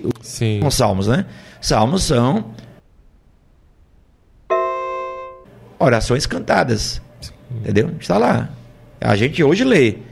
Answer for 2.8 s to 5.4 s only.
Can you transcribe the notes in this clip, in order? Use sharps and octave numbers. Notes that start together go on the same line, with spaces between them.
F#4 A#4 C5 E5